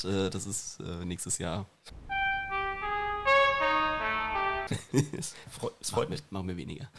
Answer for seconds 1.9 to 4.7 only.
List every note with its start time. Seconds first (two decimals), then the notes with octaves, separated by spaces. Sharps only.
2.10 G5
2.51 G4
2.82 G#4
3.26 C#5
3.61 D#4
4.00 A3
4.34 G4